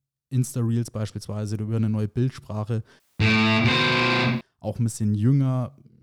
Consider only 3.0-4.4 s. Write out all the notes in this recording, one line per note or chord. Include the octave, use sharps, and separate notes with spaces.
A2
B2 C5